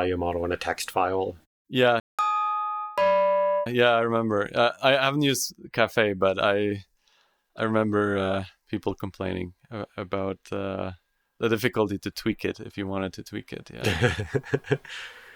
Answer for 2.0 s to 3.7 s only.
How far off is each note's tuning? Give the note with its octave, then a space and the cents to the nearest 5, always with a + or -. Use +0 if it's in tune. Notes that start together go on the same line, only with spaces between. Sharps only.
G#5 +35 D#6 +0
D5 +0 B5 +0